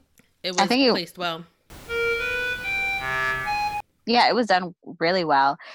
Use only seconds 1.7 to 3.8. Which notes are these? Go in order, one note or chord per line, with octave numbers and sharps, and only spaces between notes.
A#4
B4
G5
C3
G#5